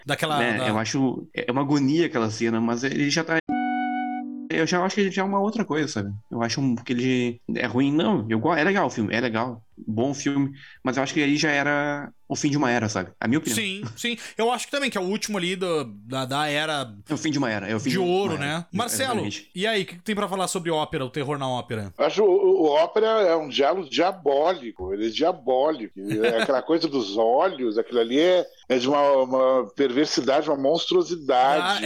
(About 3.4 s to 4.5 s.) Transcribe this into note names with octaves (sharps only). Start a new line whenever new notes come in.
B3 D4 F#5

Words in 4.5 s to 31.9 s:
Eu já acho que ele já é uma outra coisa, sabe? Eu acho que ele. É ruim, não. Eu, é legal o filme, é legal. Bom filme. Mas eu acho que aí já era o fim de uma era, sabe? A minha opinião. Sim, sim. Eu acho que também que é o último ali do- da, da era É o fim de uma era. É o fim de uma ouro, né? Marcelo, Exatamente. e aí, o que tem pra falar sobre ópera, o terror na ópera? Acho o, o ópera é um diálogo diabólico, ele é diabólico. É aquela coisa dos olhos, aquilo ali é, é de uma, uma perversidade, uma monstruosidade.